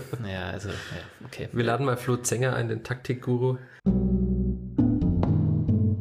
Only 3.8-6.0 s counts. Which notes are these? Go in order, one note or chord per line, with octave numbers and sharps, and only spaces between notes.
B1 F#3 G3
D1 A2 B3 D4
D1 G1 F2
F#2 A#2 D#3 G#3
G2 A#2 G#3 A3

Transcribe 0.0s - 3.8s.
naja, also, ja, okay. Wir laden mal Flo Zenger ein, den Taktikguru,